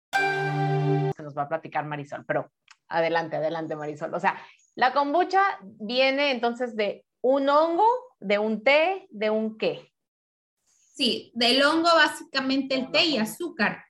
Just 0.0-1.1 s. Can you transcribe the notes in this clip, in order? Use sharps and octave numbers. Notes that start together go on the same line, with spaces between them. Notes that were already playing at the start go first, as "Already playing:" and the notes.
D3 G4 F5 G5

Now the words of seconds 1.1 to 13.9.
que nos va a platicar Marisol. Pero adelante, adelante Marisol. O sea, la kombucha viene entonces de un hongo, de un té, de un qué. Sí, del hongo básicamente el té y azúcar.